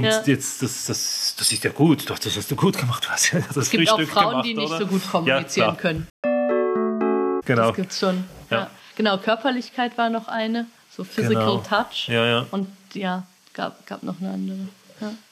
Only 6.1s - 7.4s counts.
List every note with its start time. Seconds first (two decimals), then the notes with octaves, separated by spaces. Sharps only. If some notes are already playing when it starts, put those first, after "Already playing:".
6.24 B3 D5
6.49 F#4 A4
6.75 A3
7.01 C#4 F#4 A4